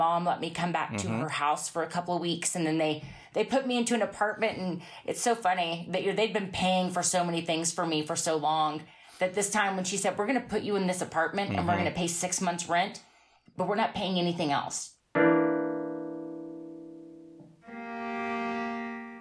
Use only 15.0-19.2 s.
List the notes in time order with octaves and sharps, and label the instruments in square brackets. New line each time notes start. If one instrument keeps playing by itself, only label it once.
[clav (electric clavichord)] E3 A#3 D4
[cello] A#3 G4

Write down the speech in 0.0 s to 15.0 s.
mom let me come back to mm-hmm. her house for a couple of weeks and then they, they put me into an apartment. And it's so funny that you know, they'd been paying for so many things for me for so long that this time when she said, we're going to put you in this apartment and we're mm-hmm. going to pay six months rent, but we're not paying anything else.